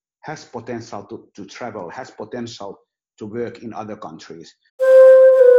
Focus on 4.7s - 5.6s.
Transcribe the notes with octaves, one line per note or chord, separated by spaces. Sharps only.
C5
C5
B4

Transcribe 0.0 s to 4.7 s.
has potential to, to travel, has potential to work in other countries.